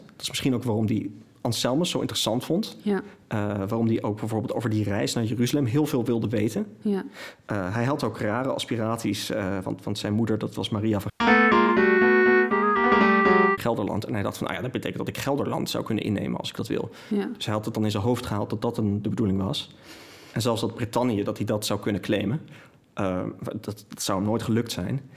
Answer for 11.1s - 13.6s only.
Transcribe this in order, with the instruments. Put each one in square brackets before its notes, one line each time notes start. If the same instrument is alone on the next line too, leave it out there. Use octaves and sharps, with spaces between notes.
[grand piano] A#3
[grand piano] A3 B3 [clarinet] A4
[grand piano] G#3 A#3 [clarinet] F4
[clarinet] F4
[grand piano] G3 A3 [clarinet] F#4
[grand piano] A3 B3
A3 B3
[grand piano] G#3 A#3 [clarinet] G4
[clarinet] G#4
[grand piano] A#3 [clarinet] G4
[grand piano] B3
G#3 A#3
G3 A3
F#3 G#3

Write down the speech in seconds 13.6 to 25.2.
Gelderland. En hij dacht van, nou ja, dat betekent dat ik Gelderland zou kunnen innemen als ik dat wil. Ja. Dus hij had het dan in zijn hoofd gehaald dat dat een, de bedoeling was. En zelfs dat Brittannië dat hij dat zou kunnen claimen. Uh, dat, dat, zou hem nooit gelukt zijn.